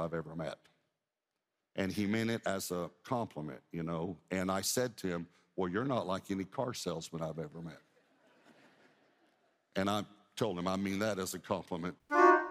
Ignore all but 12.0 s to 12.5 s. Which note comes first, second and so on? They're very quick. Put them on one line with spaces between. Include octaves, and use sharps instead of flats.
D4 F4 F#4 D#4